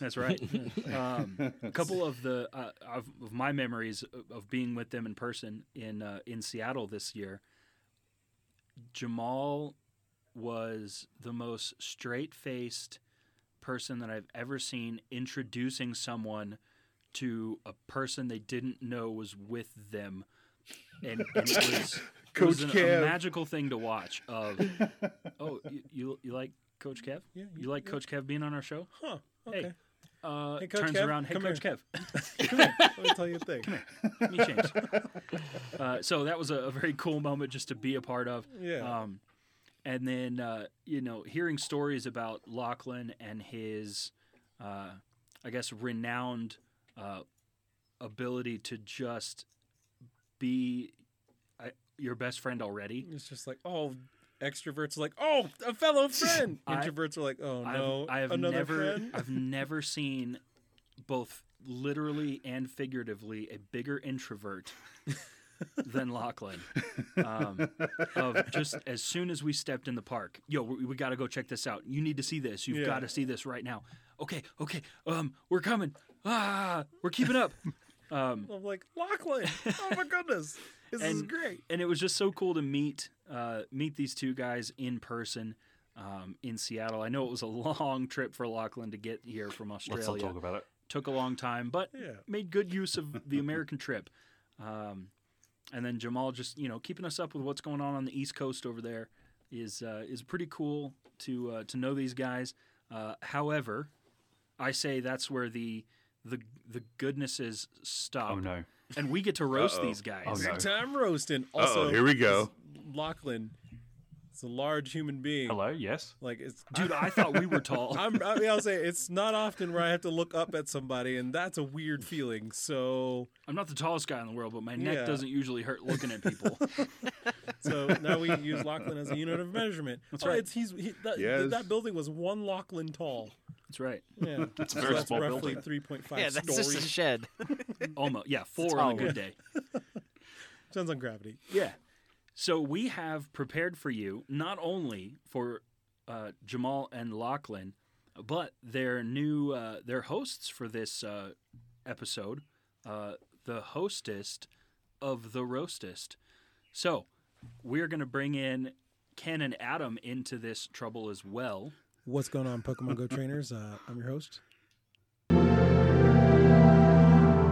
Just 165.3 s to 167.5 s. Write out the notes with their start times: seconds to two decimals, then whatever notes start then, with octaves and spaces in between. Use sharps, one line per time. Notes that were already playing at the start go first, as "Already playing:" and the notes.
Already playing: E2 C3 F3 A#3 A4
165.78 E2 C3 E3 A#3 G4
166.12 E4
167.15 E2 D3 A3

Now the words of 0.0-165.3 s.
That's right. um, a couple of the uh, of, of my memories of, of being with them in person in uh, in Seattle this year. Jamal was the most straight faced person that I've ever seen introducing someone to a person they didn't know was with them. And, and it was, it was an- a magical thing to watch. Of oh, you, you, you like Coach Kev? Yeah, You like Coach Kev being on our show? Huh. Hey, Okay. uh, Hey, Coach turns Kev, around. Hey, come Coach here. Kev. Come here. Let me tell you a thing. Come here. Let me change. Uh, so that was a, a very cool moment just to be a part of. Yeah. Um, and then uh, you know, hearing stories about Lachlan and his, uh, I guess, renowned uh, ability to just be uh, your best friend already. It's just like, oh, extroverts are like, oh, a fellow friend. I- Introverts are like, oh I've- no, I have another never, friend. I've never seen both literally and figuratively a bigger introvert than Lachlan. Um, of just as soon as we stepped in the park, yo, we, we got to go check this out. You need to see this. You've Yeah. got to see this right now. Okay, okay, um, we're coming. Ah, we're keeping up. Um, I'm like, Lachlan, oh my goodness, this is great. And it was just so cool to meet uh, meet these two guys in person um, in Seattle. I know it was a long trip for Lachlan to get here from Australia. Let's not talk about it. Took a long time, but Yeah. made good use of the American trip. Um, and then Jamal just you know keeping us up with what's going on on the East Coast over there is uh, is pretty cool to uh, to know these guys. Uh, however, I say that's where the the the goodnesses stop. Oh, no. And we get to roast Uh-oh. these guys. Oh, no. Big time roasting. Uh-oh, Also, here we go. Lachlan, it's a large human being. Hello, yes. Like it's, Dude, I thought we were tall. I'm, I mean, I'll say it's not often where I have to look up at somebody, and that's a weird feeling. So, I'm not the tallest guy in the world, but my neck Yeah. doesn't usually hurt looking at people. so now we use Lachlan as a unit of measurement. That's Oh, right. It's, he's he, that, Yes. that building was one Lachlan tall. That's right. Yeah, It's a very that's small roughly building. three point five Yeah, that's stories. just a shed. Almost. Yeah, four on a good day. Sounds on gravity. Yeah. So we have prepared for you not only for uh, Jamal and Lachlan, but their new uh, their hosts for this uh, episode, uh, the hostess of the roastest. So we're going to bring in Ken and Adam into this trouble as well. What's going on, Pokemon Go trainers? Uh, I'm your host.